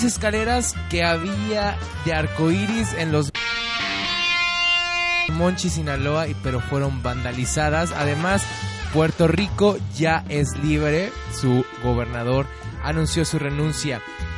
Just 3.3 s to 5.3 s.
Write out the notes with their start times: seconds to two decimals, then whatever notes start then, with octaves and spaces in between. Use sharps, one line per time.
3.36 A#3
3.80 G2
4.05 F4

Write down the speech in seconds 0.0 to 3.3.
escaleras que había de arcoíris en los